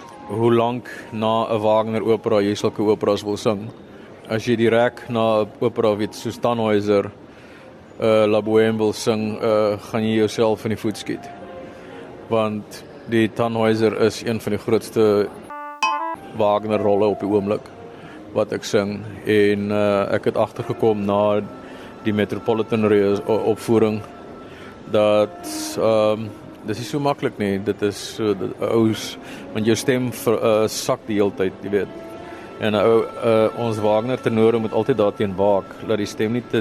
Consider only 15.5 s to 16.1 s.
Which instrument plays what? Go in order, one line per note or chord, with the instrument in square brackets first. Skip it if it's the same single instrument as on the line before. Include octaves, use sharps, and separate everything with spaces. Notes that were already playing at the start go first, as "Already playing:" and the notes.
Already playing: [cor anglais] D4
[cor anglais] E4 [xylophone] A5 C6
[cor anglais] D4
E4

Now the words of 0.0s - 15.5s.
hoe lank na 'n Wagner opera jy sulke operas wil sing. As jy direk na 'n opera weet so Tannhäuser uh La Bohème wil sing, uh gaan jy jouself in die voet skiet. Want die Tannhäuser is een van die grootste